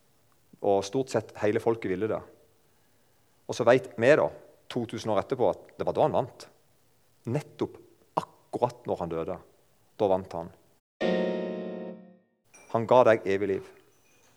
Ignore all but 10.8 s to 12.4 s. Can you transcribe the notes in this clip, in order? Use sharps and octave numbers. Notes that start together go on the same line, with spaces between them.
A2 F3 F#3 A#3 D#4